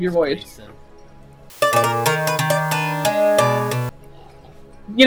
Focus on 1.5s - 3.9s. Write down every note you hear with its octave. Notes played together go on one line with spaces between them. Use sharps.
D5
A#2 D5
A#4
D#3 A#4
B4
D#3
D5
D4 B4
G#3
B2 D5
B2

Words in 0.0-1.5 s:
of your voyage.